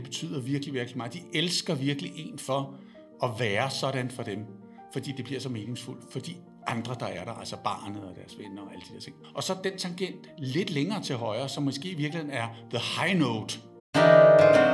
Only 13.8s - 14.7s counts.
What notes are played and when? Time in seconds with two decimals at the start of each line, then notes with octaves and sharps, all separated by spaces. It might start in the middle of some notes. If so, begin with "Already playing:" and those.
13.94 D3 E3 D#4 G4 A#4
14.39 G#2 F4
14.53 C3 F#3 C4